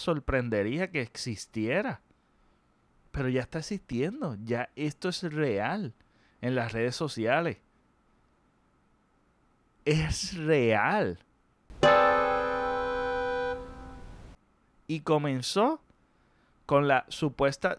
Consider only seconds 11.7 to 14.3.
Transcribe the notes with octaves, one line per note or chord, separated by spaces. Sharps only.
C4 G#4 A4 B4 D5 G5